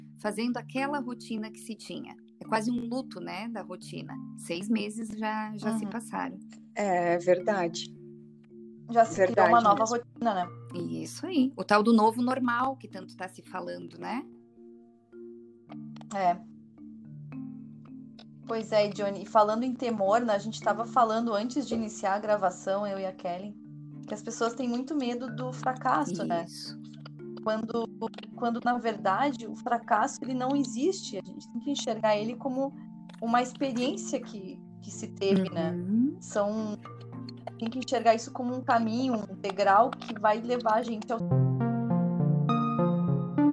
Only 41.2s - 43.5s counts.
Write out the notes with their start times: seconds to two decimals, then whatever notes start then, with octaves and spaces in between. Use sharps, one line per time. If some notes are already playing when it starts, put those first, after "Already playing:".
Already playing: F3
41.31 C3
41.60 A#3
41.90 F3
42.20 D3
42.49 A#3 D#6
42.79 F3
43.08 C#3
43.38 D4